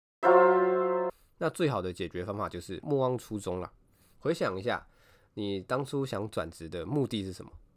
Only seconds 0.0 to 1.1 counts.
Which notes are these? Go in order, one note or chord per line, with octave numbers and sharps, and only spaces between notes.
F#3 F4 C5 E5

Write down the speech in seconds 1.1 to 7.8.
那最好的解决方法就是莫忘初衷了。回想一下。你当初想转职的目的是什么？